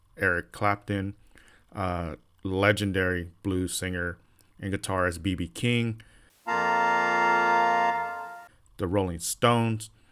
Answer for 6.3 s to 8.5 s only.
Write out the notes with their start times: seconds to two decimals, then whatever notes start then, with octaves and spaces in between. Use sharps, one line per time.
6.47 F2 A#3 F4 F5 A5 A#5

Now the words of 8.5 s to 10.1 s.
the Rolling Stones.